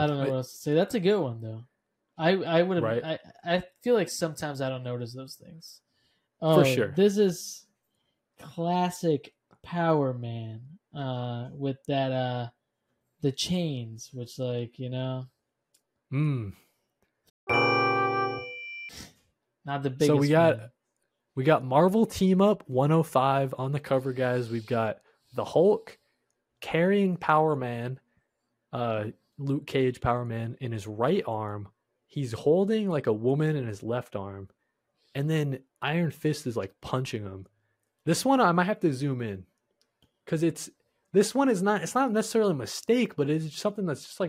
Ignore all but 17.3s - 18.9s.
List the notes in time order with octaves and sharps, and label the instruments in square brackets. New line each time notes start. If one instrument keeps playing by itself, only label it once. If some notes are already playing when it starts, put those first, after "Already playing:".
[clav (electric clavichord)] A#2 C#3 [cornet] G4 [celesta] B4 [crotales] D7 F#7